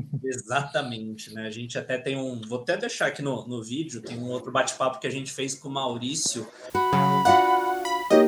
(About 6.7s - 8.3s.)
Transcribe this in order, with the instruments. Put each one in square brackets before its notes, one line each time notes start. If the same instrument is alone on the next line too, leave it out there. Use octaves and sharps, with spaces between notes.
[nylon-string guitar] F#4 [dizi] B5
[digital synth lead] C#3 [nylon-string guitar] F#3
[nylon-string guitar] D4 F4 F#4 [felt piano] F5 [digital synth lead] F#5
[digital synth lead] B5
[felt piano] A#3 D#4 G4 [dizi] C#5 [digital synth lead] D#5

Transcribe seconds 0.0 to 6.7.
Exatamente, né? A gente até tem um. Vou até deixar aqui no, no vídeo, tem um outro bate-papo que a gente fez com o Maurício,